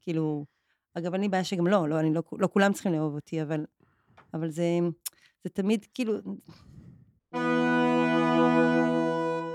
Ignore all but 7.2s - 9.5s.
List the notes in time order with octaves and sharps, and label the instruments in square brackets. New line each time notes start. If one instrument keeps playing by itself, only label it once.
[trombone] E3 [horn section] B3 [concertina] B4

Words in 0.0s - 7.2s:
כאילו, אגב, אין לי בעיה שגם לא, לא, אני לא, לא כולם צריכים לאהוב אותי, אבל, אבל זה, זה תמיד, כאילו,